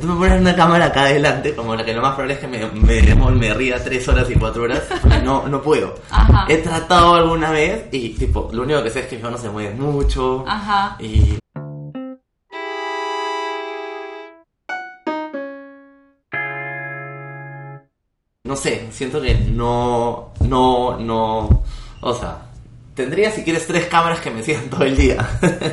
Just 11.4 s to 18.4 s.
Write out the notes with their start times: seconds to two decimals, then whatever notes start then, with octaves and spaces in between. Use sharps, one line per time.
11.56 D2
11.95 C4
12.53 E4 G4 G#4 B5
14.69 F#5
15.07 D#4
15.33 C#4
16.33 C#3 E4 F4 G#4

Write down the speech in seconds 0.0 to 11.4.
tú me pones una cámara acá adelante, como la que lo más probable es que me, me, me ría tres horas y cuatro horas, no, no puedo. Ajá. He tratado alguna vez y tipo, lo único que sé es que mi mano se mueve mucho. Ajá. Y